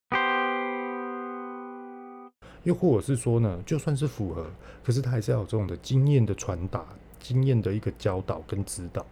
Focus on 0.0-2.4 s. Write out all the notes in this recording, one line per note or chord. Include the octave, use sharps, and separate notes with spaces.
B3 G4 C5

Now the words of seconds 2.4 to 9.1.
又或者是说呢，就算是符合，可是它还是要有这种的经验的传达、经验的一个教导跟指导。